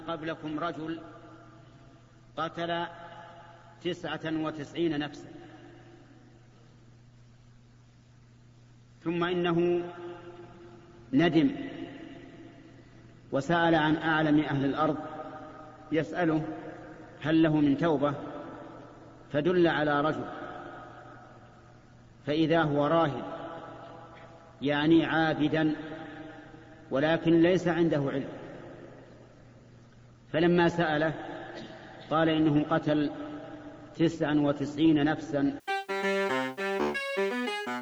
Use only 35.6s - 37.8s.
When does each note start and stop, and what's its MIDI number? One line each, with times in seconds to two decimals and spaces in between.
35.68 35.81 67
35.89 35.99 55
36.03 36.25 55
36.30 36.49 48
36.58 36.76 55
36.79 36.90 38
36.95 37.16 73
37.17 37.30 55
37.31 37.43 59
37.47 37.60 68
37.67 37.78 47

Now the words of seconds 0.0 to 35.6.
قبلكم رجل قتل تسعة وتسعين نفسا. ثم إنه ندم وسأل عن أعلم أهل الأرض يسأله هل له من توبة فدل على رجل. فإذا هو راهب يعني عابدا ولكن ليس عنده علم. فلما سأله قال إنه قتل تسعا وتسعين نفسا